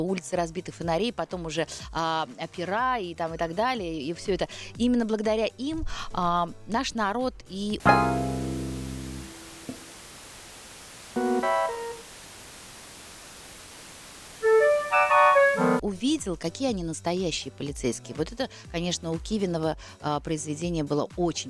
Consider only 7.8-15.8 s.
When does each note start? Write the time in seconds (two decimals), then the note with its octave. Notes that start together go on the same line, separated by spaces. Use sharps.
7.86 C2 E3 F4 G#4 A#4 G#5
11.16 A#3 B3 F#4
11.43 C#5 E5 G5 B5
11.69 A#4
14.42 A4
14.60 D5
14.92 D5 F#5 G#5 A#5 D6 E6
15.09 D5 F#5 A5 A#5 C#6 D#6
15.35 C#5
15.56 D#3 F3 G3 G#3 B3 A4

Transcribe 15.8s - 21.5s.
увидел, какие они настоящие полицейские. Вот это, конечно, у Кивинова произведение было очень